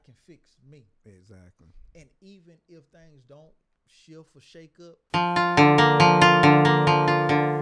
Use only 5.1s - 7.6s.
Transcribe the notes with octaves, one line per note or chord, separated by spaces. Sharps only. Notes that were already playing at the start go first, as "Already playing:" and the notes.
F3
F4
D3
A#3
F3
F4
D3
A#3
F3
F4
D3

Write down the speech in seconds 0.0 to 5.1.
can fix me. Exactly. And even if things don't shift or shake up